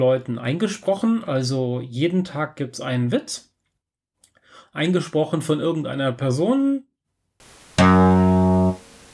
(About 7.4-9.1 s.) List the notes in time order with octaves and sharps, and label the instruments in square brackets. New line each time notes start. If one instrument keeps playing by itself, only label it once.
[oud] F#2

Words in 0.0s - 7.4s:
Leuten eingesprochen. Also jeden Tag gibt es einen Witz. Eingesprochen von irgendeiner Person,